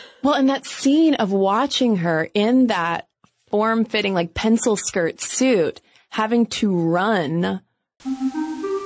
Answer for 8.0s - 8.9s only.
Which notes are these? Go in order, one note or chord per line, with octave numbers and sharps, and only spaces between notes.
C4
C4
D#4
G4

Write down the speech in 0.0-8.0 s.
Well, and that scene of watching her in that form fitting, like pencil skirt suit, having to run